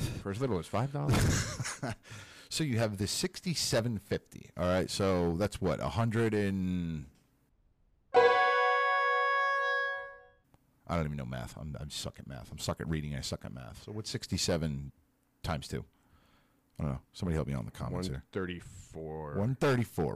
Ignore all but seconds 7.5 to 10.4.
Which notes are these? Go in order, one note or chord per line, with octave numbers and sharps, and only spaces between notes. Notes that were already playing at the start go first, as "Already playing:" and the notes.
B4 C#5 F#5